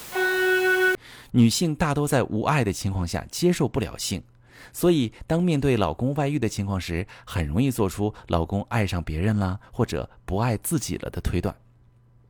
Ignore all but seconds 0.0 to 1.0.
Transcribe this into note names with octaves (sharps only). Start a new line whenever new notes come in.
F#4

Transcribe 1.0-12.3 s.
女性大多在无爱的情况下接受不了性，所以当面对老公外遇的情况时，很容易做出老公爱上别人了或者不爱自己了的推断。